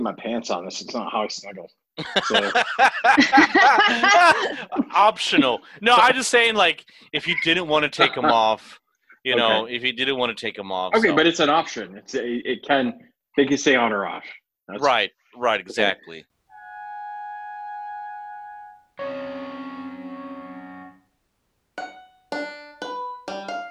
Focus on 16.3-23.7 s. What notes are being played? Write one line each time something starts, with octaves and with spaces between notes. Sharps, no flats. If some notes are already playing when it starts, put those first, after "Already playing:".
F#5 G#5
F#3 C4 C#4 C#5 D#5
F#5
D4
B4
G3
F5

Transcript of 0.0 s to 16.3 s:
my pants on, this it's not how I snuggle. So, Optional. No, I'm just saying, like, if you didn't want to take them off, you know, if you didn't want to take them off. okay, so- but it's an option. It's a, it can they can stay on or off. That's- right, right, exactly.